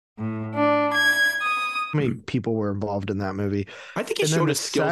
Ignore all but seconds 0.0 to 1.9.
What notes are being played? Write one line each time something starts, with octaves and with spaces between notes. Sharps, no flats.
A2
D4
G#6
D#6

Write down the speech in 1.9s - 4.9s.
many people were involved in that movie. I think he and showed the his skills.